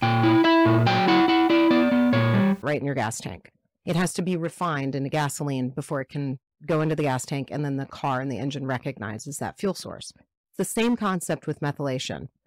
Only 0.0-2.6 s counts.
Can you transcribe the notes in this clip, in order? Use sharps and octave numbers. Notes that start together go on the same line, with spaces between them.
A#2 G5
E4
E4 E5
A#2
F#3 G5
E4 F#5
E4 F#5
E4 D5
B3 D5
B3
A#2 C#5
G3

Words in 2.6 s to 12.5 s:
right in your gas tank. It has to be refined into gasoline before it can go into the gas tank and then the car and the engine recognizes that fuel source. It's the same concept with methylation.